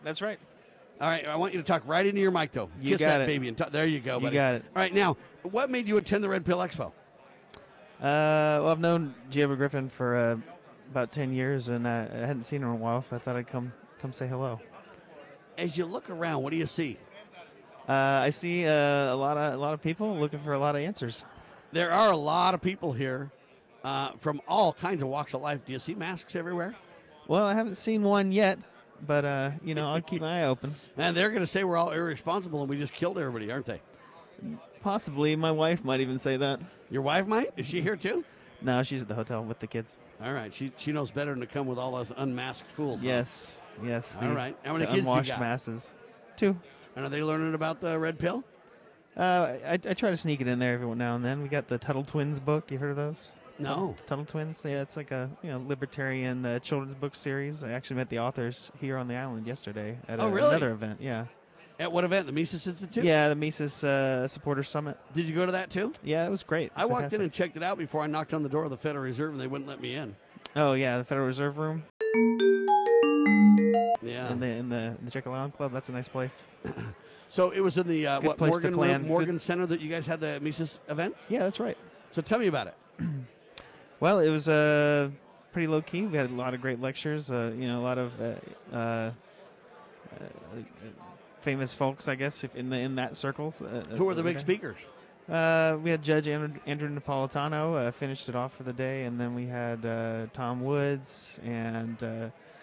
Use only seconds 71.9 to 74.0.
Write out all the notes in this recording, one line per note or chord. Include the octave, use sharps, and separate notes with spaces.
A4
A#3
G4
G#5
A#4
D4
G#3
A#4
F5